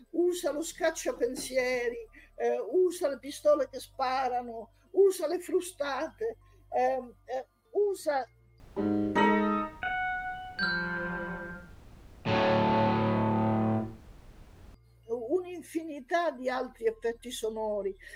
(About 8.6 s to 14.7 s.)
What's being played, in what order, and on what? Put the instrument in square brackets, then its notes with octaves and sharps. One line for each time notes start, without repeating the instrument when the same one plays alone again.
[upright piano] G#2 G3
[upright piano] G#3 F#7 [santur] D#4 A4 D#5
[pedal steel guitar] F#5
[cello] F3 [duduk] G3 [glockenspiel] F6 G6
[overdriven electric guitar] A2 F#3